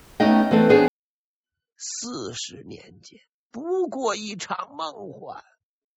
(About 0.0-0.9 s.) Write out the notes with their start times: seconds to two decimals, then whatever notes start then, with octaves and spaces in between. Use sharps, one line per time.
0.20 A3 B3 C#4 D#4 D#5 G5
0.51 E3 A3 B3 C4 A4
0.69 B3 C4 D4 G#4 C5 C#5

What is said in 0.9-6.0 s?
四十年间不过一场梦幻，